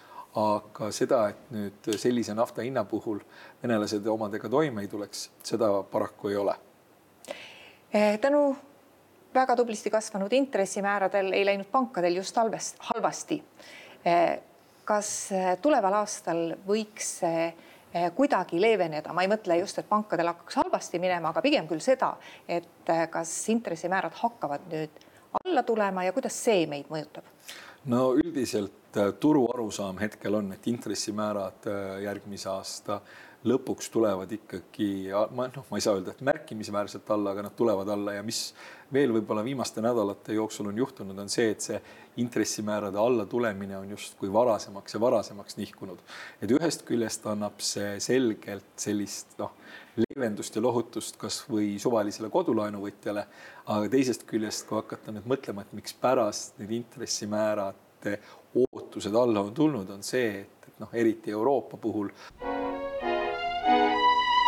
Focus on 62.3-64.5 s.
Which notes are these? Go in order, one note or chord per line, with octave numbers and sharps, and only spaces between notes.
A#3 C#4 F#4 B4
C#5
B3 F4 G#4 D#5
F5
B3 D#4 G#4 F#5
B5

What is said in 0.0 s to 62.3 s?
Aga seda, et nüüd sellise nafta hinna puhul venelased omadega toime ei tuleks, seda paraku ei ole. Eh, tänu väga tublisti kasvanud intressimääradel ei läinud pankadel just halvest, halvasti. Eh, kas tuleval aastal võiks kuidagi leeveneda, ma ei mõtle just, et pankadel hakkaks halvasti minema, aga pigem küll seda, et kas intressimäärad hakkavad nüüd alla tulema ja kuidas see meid mõjutab? no üldiselt turu arusaam hetkel on, et intressimäärad järgmise aasta lõpuks tulevad ikkagi, ma noh, ma ei saa öelda, et märkimisväärselt alla, aga nad tulevad alla ja mis veel võib-olla viimaste nädalate jooksul on juhtunud, on see, et see intressimäärade allatulemine on justkui varasemaks ja varasemaks nihkunud. et ühest küljest annab see selgelt sellist noh, leevendust ja lohutust kasvõi suvalisele kodulaenuvõtjale, aga teisest küljest, kui hakata nüüd mõtlema, et mikspärast need intressimäärade ootused alla on tulnud, on see, et et noh, eriti Euroopa puhul